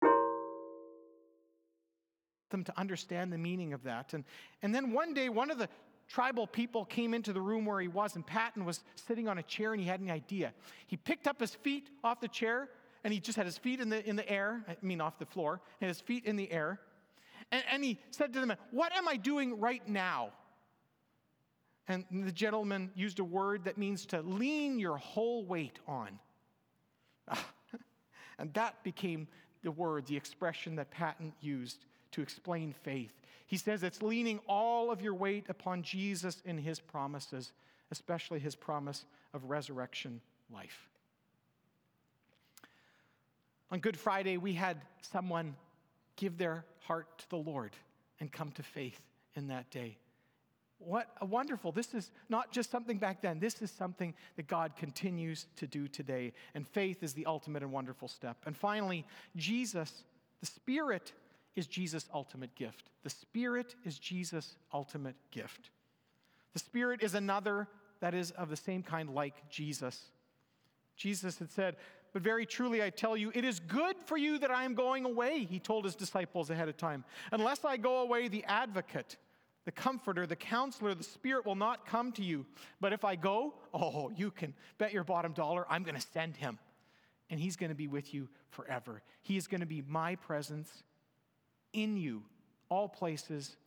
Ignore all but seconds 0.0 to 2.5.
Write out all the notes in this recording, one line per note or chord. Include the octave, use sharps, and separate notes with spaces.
E4 G4 G#4 A#4 C#5 C6